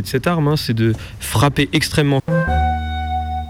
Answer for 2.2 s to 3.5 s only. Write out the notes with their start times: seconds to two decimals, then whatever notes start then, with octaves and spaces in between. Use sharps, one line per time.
2.28 E3 C5
2.47 D#2 F#5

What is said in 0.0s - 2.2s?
de cette arme, hein, c'est de frapper extrêmement